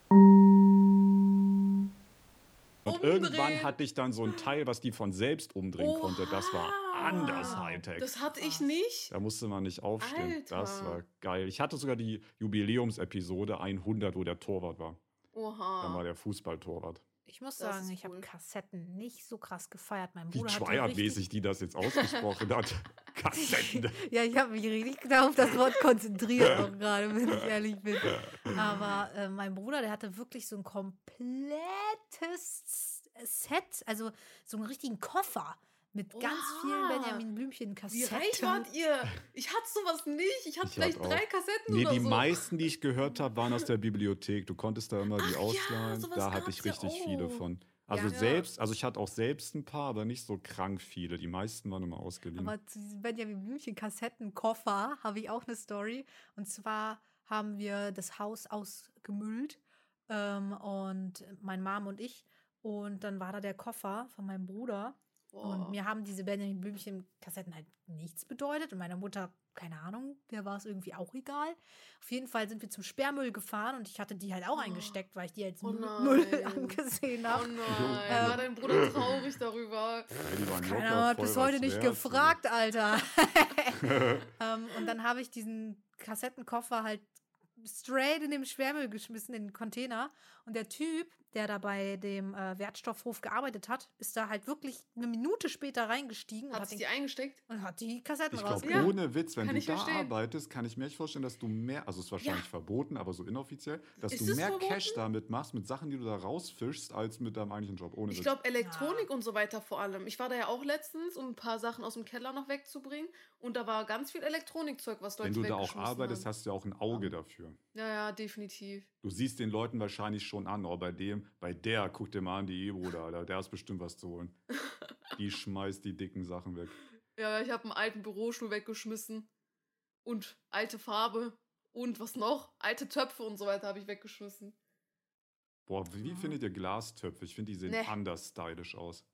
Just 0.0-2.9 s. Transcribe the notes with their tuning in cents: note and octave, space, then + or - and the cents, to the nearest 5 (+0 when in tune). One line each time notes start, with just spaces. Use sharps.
G3 +0 A#5 +10